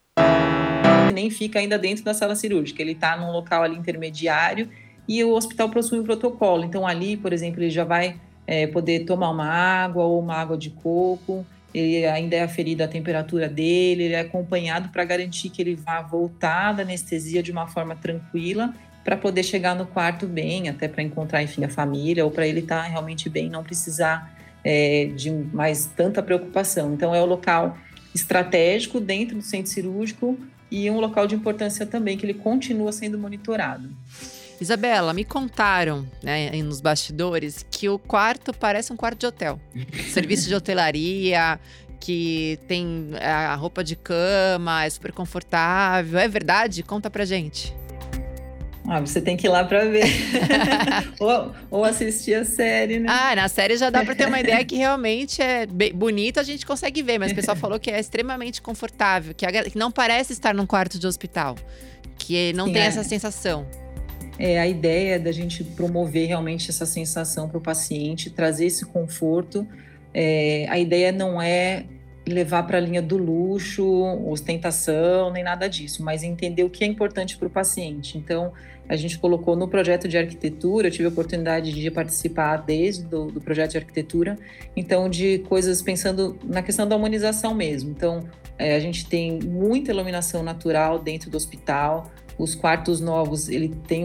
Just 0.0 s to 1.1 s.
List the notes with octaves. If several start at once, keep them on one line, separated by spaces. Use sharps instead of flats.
D#2 C#3 E3 E5
C2 C3 E3 G3 E5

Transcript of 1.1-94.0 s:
e nem fica ainda dentro da sala cirúrgica. Ele está num local ali intermediário e o hospital possui um protocolo. Então, ali, por exemplo, ele já vai é, poder tomar uma água ou uma água de coco ele ainda é aferido a temperatura dele, ele é acompanhado para garantir que ele vá voltar da anestesia de uma forma tranquila para poder chegar no quarto bem, até para encontrar, enfim, a família, ou para ele estar tá realmente bem, não precisar é, de mais tanta preocupação. Então, é o local estratégico dentro do centro cirúrgico e um local de importância também, que ele continua sendo monitorado. Isabela, me contaram, né, nos bastidores, que o quarto parece um quarto de hotel. Serviço de hotelaria, que tem é, a roupa de cama, é super confortável. É verdade? Conta pra gente. Ah, você tem que ir lá para ver. ou, ou, assistir a série, né? Ah, na série já dá para ter uma ideia que realmente é bonito, a gente consegue ver, mas o pessoal falou que é extremamente confortável, que, que não parece estar num quarto de hospital, que não Sim, tem é. essa sensação é a ideia da gente promover realmente essa sensação para o paciente, trazer esse conforto. É, a ideia não é levar para a linha do luxo, ostentação, nem nada disso, mas entender o que é importante para o paciente. Então, a gente colocou no projeto de arquitetura, eu tive a oportunidade de participar desde do, do projeto de arquitetura, então de coisas pensando na questão da humanização mesmo. Então, é, a gente tem muita iluminação natural dentro do hospital, os quartos novos, ele tem